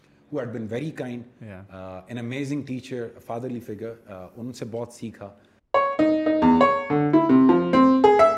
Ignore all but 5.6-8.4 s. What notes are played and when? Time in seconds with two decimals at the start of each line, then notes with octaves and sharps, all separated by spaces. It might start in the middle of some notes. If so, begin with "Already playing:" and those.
5.74 C#5
5.99 D#4
6.26 D#4
6.42 E2
6.61 C#5
6.90 D3
7.13 E4
7.29 C3
7.49 F3
7.73 C4
8.04 G#4
8.19 E5